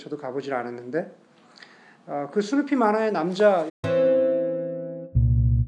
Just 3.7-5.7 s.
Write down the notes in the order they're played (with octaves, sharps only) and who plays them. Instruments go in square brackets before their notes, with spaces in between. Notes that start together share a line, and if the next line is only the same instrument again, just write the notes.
[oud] E3 C4 C#4
[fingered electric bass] C2 A#2